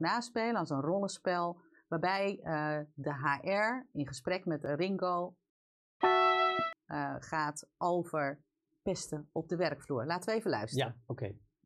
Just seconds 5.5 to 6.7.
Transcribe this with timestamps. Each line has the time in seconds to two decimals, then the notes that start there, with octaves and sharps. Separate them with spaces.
6.03 F#4 E5 A5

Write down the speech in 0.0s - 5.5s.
naspelen als een rollenspel. Waarbij uh, de HR in gesprek met Ringo